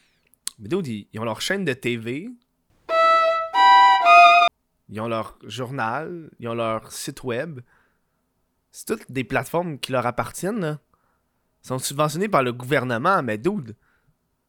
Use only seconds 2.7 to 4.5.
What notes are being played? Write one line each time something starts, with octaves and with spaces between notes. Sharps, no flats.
E5
G5 B5
F5 D#6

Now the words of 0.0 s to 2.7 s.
ils, ils ont leur chaîne de TV,